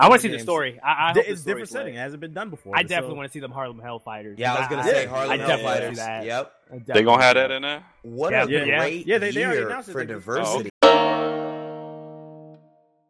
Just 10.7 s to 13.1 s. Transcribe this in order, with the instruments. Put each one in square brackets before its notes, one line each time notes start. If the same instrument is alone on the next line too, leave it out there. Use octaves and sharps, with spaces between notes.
[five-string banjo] D#3 A#3 C#5 E5 A#5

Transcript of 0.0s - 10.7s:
I want to see the games. story. I, I It's the different setting. lit. It hasn't been done before. I definitely so- want to see them Harlem Hellfighters. Yeah, I was gonna say Yeah, Harlem I definitely wanna Hellfighters. see that. Yep. They definitely gonna have that in there. What Yeah, a yeah, great Yeah, they, they already year announced for diversity.